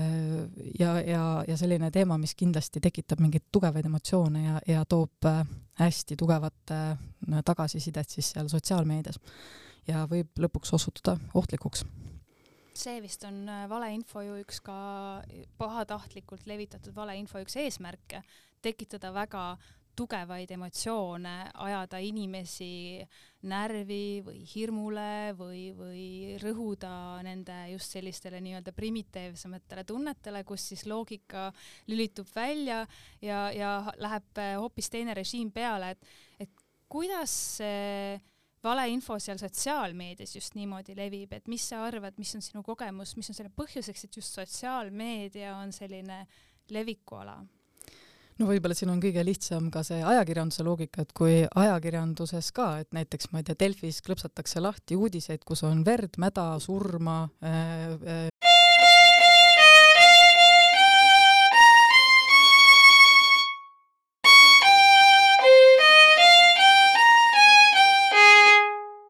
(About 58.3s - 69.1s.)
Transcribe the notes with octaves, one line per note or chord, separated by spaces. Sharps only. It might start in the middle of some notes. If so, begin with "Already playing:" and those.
F5
F5
F5
D#5
F5
F5
G5
A#5
C6
C#6
C#6
G5
C5
D#5
F5
G5
A#5
G#5
G5
G#4